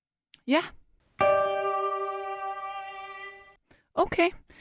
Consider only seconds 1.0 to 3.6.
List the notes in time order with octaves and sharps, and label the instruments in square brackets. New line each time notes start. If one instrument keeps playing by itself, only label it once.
[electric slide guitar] G4 [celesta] D5 D#5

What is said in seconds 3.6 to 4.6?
okay.